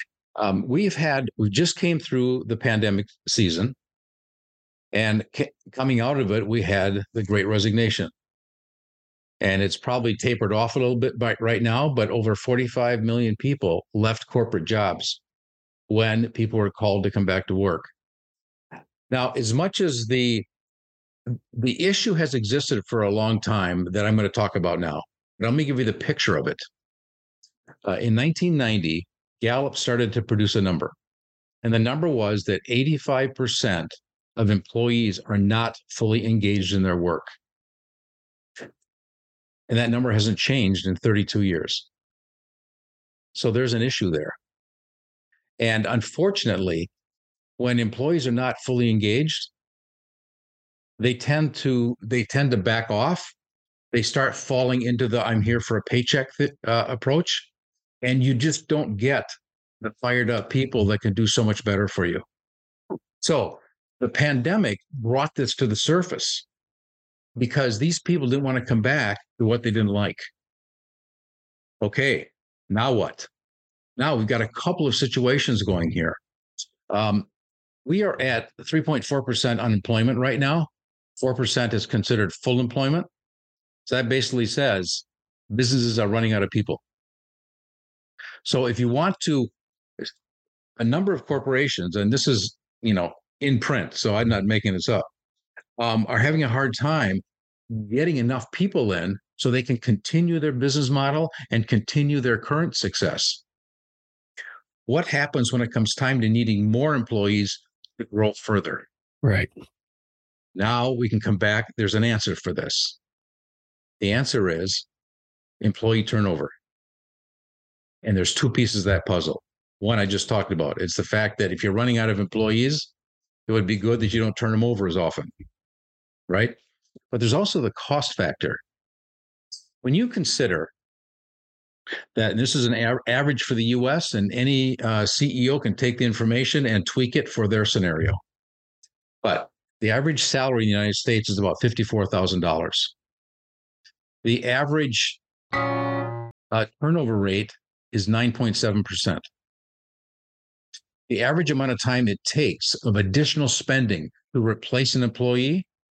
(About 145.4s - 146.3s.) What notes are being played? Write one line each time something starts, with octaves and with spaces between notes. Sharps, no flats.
A#2 C#3 F#3 C#4 F4 D#6 B6